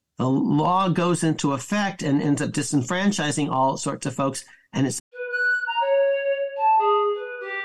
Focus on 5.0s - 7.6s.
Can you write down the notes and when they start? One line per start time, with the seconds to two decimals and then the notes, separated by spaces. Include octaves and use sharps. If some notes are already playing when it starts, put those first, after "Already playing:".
5.13 B4
5.31 F#6
5.67 A#5
5.80 C#5
6.57 A5
6.78 G#4
7.14 B4
7.40 G4